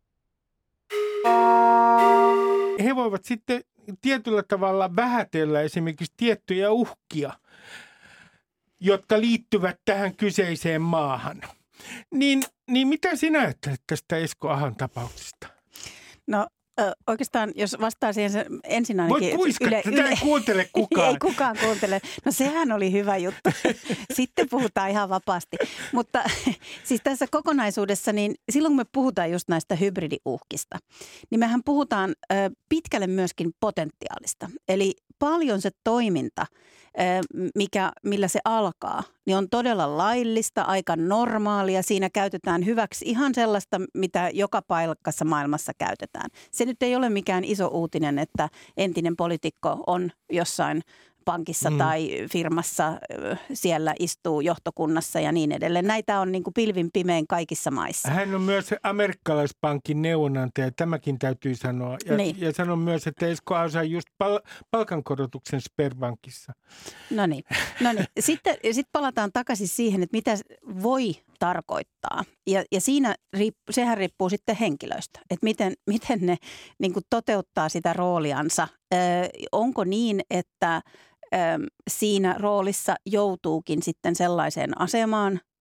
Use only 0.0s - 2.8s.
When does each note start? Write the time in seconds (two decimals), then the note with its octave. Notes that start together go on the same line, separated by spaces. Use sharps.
0.91 G#4
1.24 A#3 F#4
1.99 G4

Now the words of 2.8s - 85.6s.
he voivat sitten tietyllä tavalla vähätellä esimerkiksi tiettyjä uhkia, jotka liittyvät tähän kyseiseen maahan. Niin, niin mitä sinä ajattelet tästä Esko Ahan tapauksesta? No oikeastaan, jos vastaa siihen ensin ainakin... Voit puiskata, yle, yle, ei kuuntele kukaan. ei kukaan kuuntele. No sehän oli hyvä juttu. Sitten puhutaan ihan vapaasti. Mutta siis tässä kokonaisuudessa, niin silloin kun me puhutaan just näistä hybridiuhkista, niin mehän puhutaan pitkälle myöskin potentiaalista. Eli paljon se toiminta, mikä, millä se alkaa, niin on todella laillista, aika normaalia. Siinä käytetään hyväksi ihan sellaista, mitä joka paikassa maailmassa käytetään. Se nyt ei ole mikään iso uutinen, että entinen poliitikko on jossain pankissa mm. tai firmassa siellä istuu johtokunnassa ja niin edelleen. Näitä on niin kuin pilvin pimein kaikissa maissa. Hän on myös amerikkalaispankin neuvonantaja, tämäkin täytyy sanoa. Ja, niin. ja sanon myös, että Esko Aho sai just pal- palkankorotuksen Sperbankissa. No niin. No niin. Sitten sit palataan takaisin siihen, että mitä voi tarkoittaa. Ja, ja siinä riippu, sehän riippuu sitten henkilöistä, että miten, miten ne niin toteuttaa sitä rooliansa. Ö, onko niin, että siinä roolissa joutuukin sitten sellaiseen asemaan,